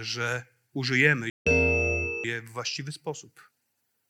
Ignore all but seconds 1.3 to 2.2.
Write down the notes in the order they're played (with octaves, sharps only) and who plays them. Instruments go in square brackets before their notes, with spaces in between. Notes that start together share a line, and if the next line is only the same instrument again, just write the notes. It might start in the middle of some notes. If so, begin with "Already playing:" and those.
[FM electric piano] E2 C4 [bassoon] A#2 [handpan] F4 G#4 A#4 [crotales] E7